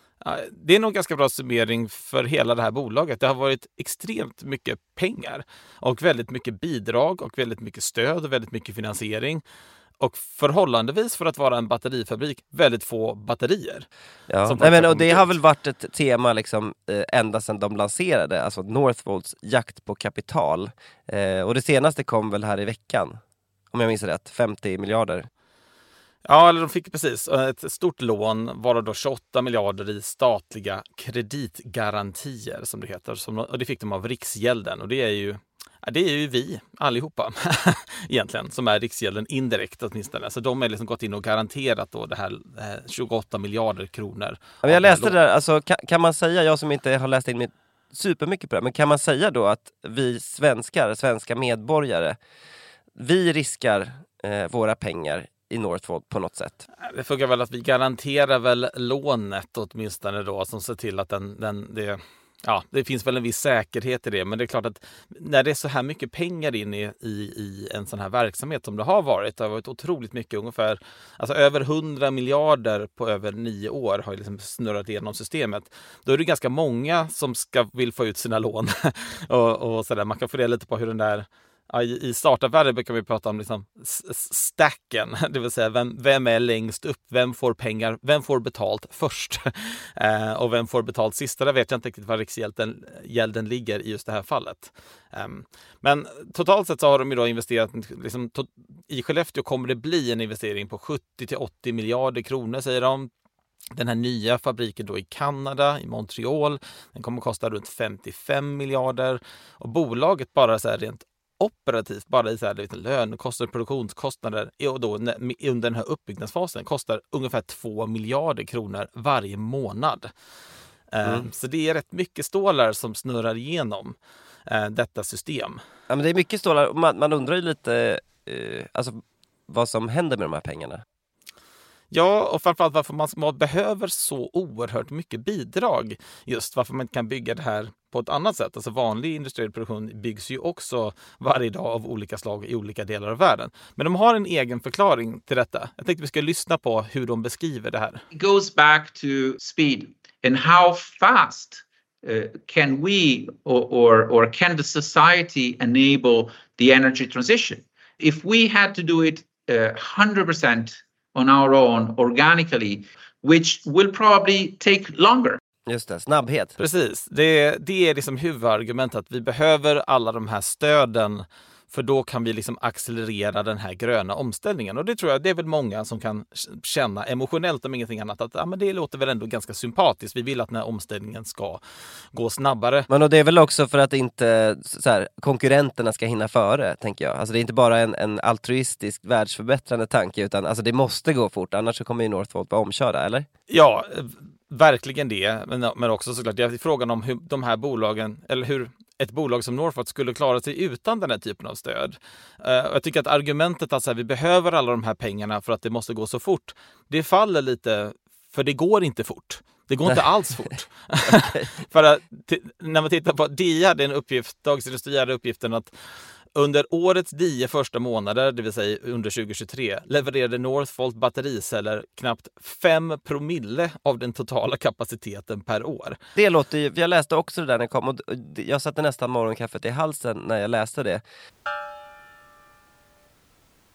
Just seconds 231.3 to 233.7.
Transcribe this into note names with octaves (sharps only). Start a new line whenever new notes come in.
D5 G#5 E6 F6 G6